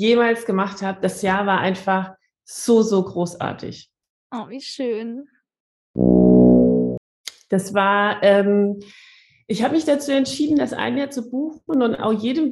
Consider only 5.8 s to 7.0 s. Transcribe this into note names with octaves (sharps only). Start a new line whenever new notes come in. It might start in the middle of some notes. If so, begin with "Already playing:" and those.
B1